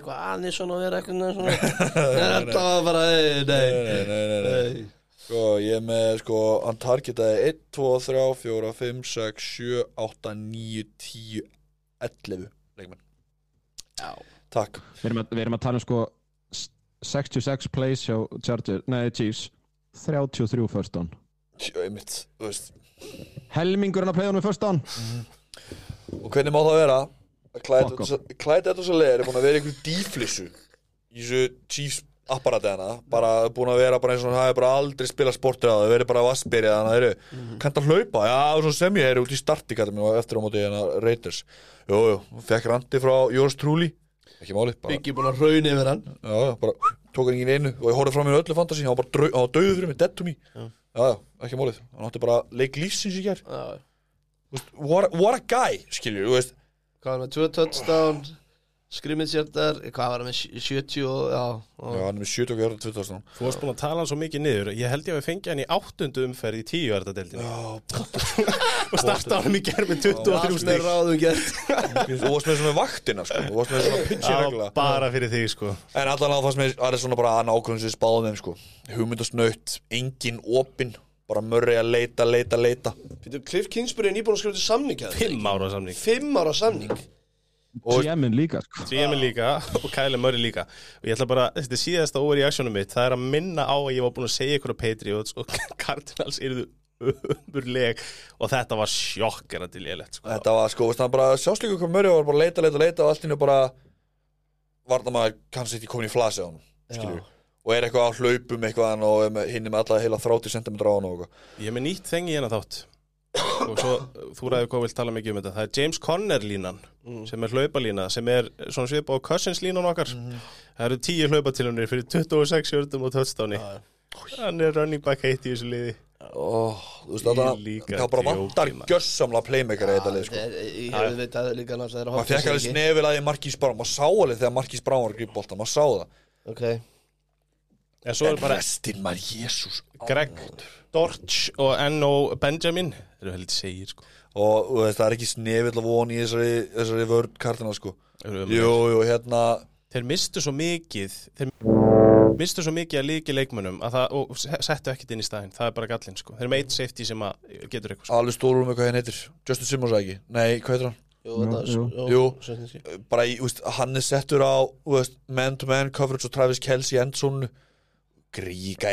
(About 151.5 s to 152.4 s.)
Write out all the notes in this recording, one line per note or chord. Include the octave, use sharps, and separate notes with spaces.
C2 A2